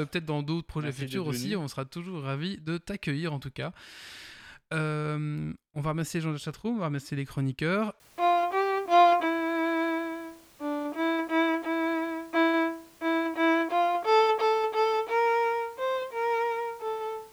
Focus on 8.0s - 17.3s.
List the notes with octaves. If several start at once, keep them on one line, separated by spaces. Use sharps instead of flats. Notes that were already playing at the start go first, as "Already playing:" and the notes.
F4
G4
F4
E4
D4
E4
E4
E4
E4
E4
E4
F4
A4
A4
A4
A#4
C5
A#4
A4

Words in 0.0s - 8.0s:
Euh, Peut-être dans d'autres projets Merci futurs aussi. On sera toujours ravis de t'accueillir en tout cas. Euh, on va remercier les gens de la chatroom, on va remercier les chroniqueurs.